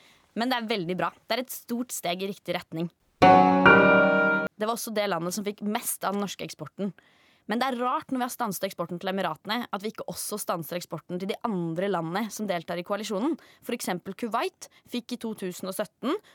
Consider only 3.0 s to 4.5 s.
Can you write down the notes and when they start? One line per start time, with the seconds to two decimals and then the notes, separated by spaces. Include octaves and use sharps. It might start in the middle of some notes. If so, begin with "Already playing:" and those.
3.22 F#3 C#4
3.66 D#3 G3 A#4 F6 D7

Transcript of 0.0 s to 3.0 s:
Men det er veldig bra. Det er et stort steg i riktig retning.